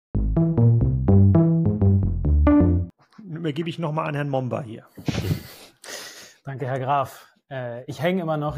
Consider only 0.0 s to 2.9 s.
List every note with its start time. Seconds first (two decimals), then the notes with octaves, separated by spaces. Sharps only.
0.15 G#1
0.37 E3
0.58 A#2
0.81 C2
1.08 G2
1.35 E3
1.66 G#2
1.82 G2
2.03 F1
2.25 D2
2.47 D4
2.60 F2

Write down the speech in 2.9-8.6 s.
Übergebe ich nochmal an Herrn Momba hier. Danke, Herr Graf. Äh, ich hänge immer noch,